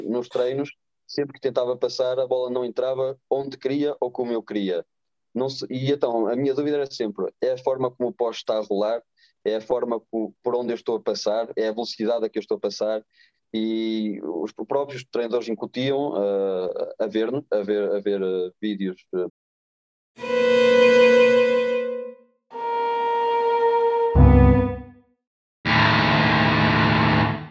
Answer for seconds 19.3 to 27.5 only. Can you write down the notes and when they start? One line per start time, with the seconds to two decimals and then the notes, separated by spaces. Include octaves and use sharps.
20.21 A#3 B4 C5
22.56 A#4
24.15 C#2 G2 C3 B3
25.66 D#2 A2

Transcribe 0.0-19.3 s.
nos treinos, sempre que tentava passar, a bola não entrava onde queria ou como eu queria. Não se, e então, a minha dúvida era sempre: é a forma como o posto está a rolar, é a forma por, por onde eu estou a passar, é a velocidade a que eu estou a passar, e os próprios treinadores incutiam uh, a ver a ver, a ver uh, vídeos, uh,